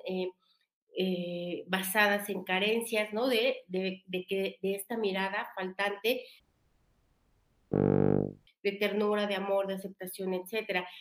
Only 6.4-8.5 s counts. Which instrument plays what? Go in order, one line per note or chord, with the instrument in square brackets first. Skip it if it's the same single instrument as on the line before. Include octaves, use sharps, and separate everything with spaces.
[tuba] G1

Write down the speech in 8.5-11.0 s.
de ternura, de amor, de aceptación, etcétera.